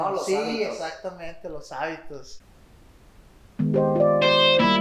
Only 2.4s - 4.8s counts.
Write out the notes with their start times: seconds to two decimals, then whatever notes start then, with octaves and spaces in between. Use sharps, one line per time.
3.59 D#3 G#3 B3
3.74 G4 C5 D#5
3.96 F4 D5
4.22 C5
4.60 G3 A#3 E4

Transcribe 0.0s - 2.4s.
¿no? Los sí, hábitos. exactamente, los hábitos.